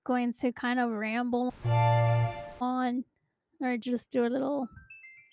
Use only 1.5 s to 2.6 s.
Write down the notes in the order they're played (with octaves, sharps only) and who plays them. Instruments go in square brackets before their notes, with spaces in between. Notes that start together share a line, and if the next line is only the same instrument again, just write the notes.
[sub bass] A#2 [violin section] D5 F5 A5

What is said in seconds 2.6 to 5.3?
on or just do a little